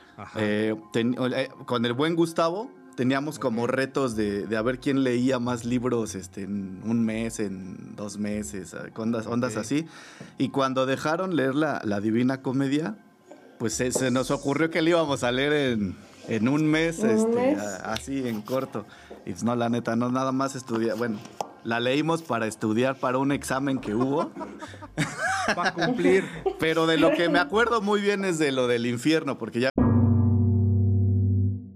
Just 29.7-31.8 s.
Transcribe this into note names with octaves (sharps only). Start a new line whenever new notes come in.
G2 B2 A#3 B3